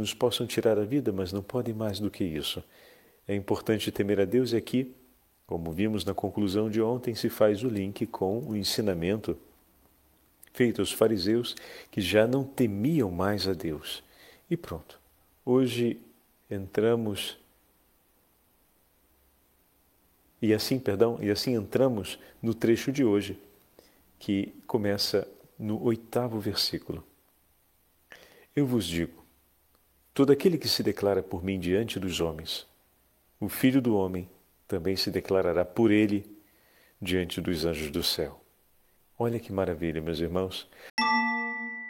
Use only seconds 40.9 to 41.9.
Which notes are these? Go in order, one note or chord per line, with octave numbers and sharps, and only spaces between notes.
A#3 A5 D6 B6